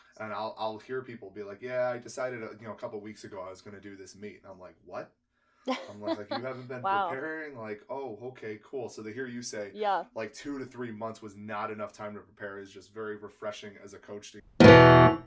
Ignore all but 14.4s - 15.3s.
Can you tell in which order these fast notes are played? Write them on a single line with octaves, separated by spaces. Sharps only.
E2 B2 E3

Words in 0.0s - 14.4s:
and i'll, I'll hear people be like yeah i decided uh, you know a couple weeks ago i was going to do this meet and i'm like what i'm like, like you haven't been wow. preparing like oh okay cool so to hear you say yeah like two to three months was not enough time to prepare is just very refreshing as a coach to